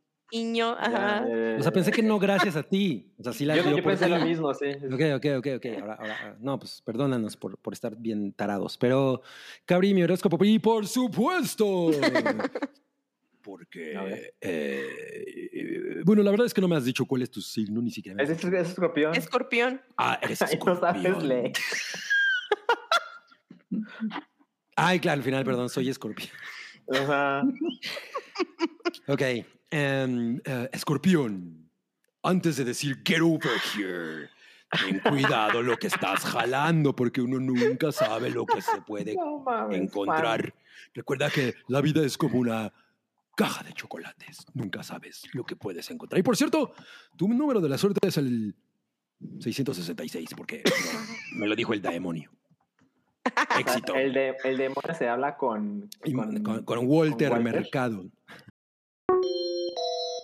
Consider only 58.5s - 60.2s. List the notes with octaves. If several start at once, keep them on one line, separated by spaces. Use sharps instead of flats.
F#4
F4 C5
B4 E5 F5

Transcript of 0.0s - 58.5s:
Iño, ajá. Ya, O sea, pensé que no gracias a ti. O sea, sí la Yo, dio yo por pensé ti. lo mismo, sí. Ok, ok, ok, ok. Ahora, ahora, no, pues perdónanos por, por estar bien tarados. Pero, Cabri, mi horóscopo. Y por supuesto. Porque, eh, bueno, la verdad es que no me has dicho cuál es tu signo, ni siquiera. me ¿Es, es, escorpión? Escorpión. Ah, eres Ay, no sabes escorpión. leer. Ay, claro, al final, perdón, soy escorpión. Ajá. Ok. Em, Eh, escorpión, antes de decir get over here, ten cuidado lo que estás jalando, porque uno nunca sabe lo que se puede No mames, encontrar. Recuerda que la vida es como una caja de chocolates. Nunca sabes lo que puedes encontrar. Y por cierto, tu número de la suerte es el 666, porque me lo dijo el demonio. Éxito. El, de, el demonio se habla con, y con, con, con Walter, con Mercado.